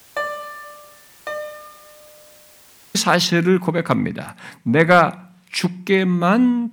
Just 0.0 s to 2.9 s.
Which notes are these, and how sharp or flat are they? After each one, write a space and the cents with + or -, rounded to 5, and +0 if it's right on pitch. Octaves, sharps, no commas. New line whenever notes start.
D5 +10
D5 +40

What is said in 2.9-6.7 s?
사실을 고백합니다. 내가 주께만